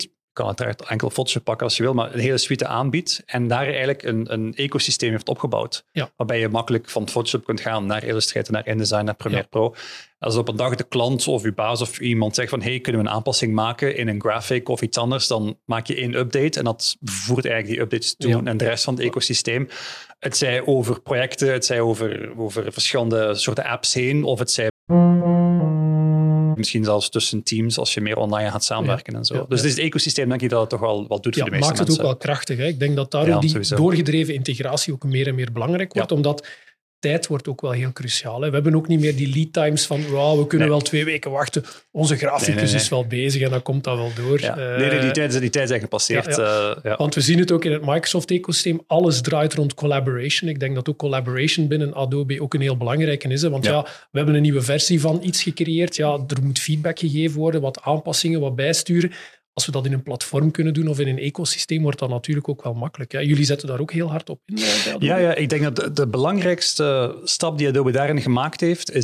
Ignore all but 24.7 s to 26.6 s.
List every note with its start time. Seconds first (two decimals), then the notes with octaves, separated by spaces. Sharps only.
24.90 F3
25.25 F3
25.59 D#3